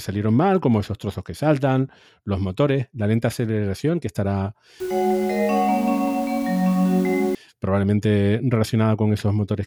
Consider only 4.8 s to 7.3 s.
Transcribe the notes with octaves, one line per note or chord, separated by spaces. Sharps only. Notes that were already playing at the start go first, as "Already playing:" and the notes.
Already playing: F#4
G#3 C#5 F#5
G#3
G#3 A#4 D#5
C#4 C#5 F#5
A#3
C#4
A#3
A#3
F#3
C#4
F#4
G#3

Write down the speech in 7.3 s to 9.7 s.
probablemente relacionada con esos motores